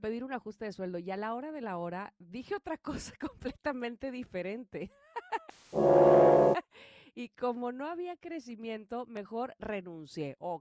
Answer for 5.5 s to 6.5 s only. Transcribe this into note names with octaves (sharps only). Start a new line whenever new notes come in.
D2 E3 G#3 F4 G4 C#5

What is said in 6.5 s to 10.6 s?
y como no había crecimiento, mejor renuncié. Oh,